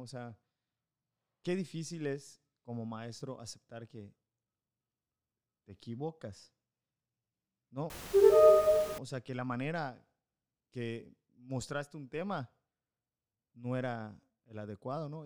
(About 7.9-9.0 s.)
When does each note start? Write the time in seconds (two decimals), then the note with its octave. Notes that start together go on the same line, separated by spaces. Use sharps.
8.14 G4
8.22 A4
8.31 D#5